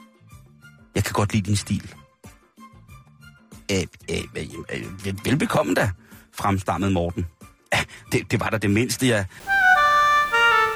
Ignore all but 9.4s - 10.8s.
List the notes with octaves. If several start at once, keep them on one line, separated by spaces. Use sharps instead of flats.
G5
F#5
D5
A#4
A4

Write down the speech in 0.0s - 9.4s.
Jeg kan godt lide din stil. Æh, æh, æh, velbekomme da, fremstammede Morten. Det, det var da det mindste, jeg...